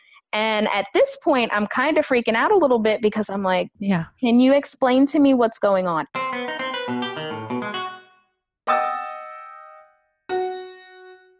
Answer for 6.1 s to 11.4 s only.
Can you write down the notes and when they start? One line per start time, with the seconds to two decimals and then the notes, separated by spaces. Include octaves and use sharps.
6.16 C4
6.33 B3
6.48 D#4
6.59 C4
6.74 B4
6.88 B2
7.02 G4
7.17 D#3
7.30 A2
7.50 B2
7.62 G#3
7.74 F#4
8.67 D#5 F#5 G5 D#6 E6 A6
10.29 F#4